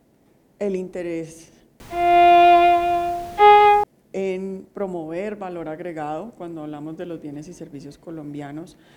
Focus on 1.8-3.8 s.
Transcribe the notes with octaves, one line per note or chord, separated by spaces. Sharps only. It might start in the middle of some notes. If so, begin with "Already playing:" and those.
F4
G#4